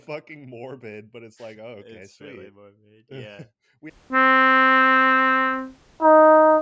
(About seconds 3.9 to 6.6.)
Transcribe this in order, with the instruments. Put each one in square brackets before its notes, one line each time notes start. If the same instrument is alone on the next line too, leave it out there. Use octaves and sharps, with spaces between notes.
[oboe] C4
[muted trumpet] D#4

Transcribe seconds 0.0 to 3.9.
fucking morbid, but it's like, oh, okay, it's sweet. really morbid. Yeah, we